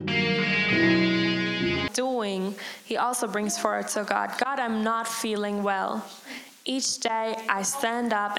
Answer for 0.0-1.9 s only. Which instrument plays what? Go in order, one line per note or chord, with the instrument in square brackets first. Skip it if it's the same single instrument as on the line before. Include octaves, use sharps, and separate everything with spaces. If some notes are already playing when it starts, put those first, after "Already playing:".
Already playing: [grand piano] G2 D#3 F#3
[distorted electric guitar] A#3
G#3
[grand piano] B2 F#3 B3 E4 [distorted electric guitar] G#3
[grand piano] F2 C#3 F3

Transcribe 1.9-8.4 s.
doing, he also brings forward to God. God, I'm not feeling well. Each day I stand up